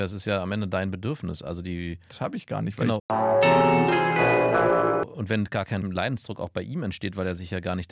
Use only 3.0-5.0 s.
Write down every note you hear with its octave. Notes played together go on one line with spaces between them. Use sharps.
F#2 A2 C#3 C#4
E2 C3 F#4 A4 A#5
C3 G3 C4 F4 G#4
A#1 B2 B4
A#1 A#2 E3